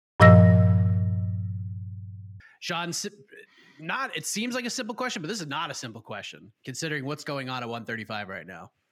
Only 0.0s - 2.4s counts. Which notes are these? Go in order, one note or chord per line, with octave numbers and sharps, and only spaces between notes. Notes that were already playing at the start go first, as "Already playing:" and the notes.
G2 A#2 F3 D#5 E6 A#6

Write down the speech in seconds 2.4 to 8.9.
Shaun, not it seems like a simple question, but this is not a simple question considering what's going on at 135 right now.